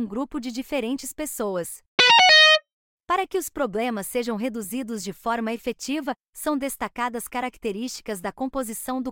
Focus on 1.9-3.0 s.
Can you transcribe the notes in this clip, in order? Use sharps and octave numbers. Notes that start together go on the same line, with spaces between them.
B4
A#5
F#5
D#5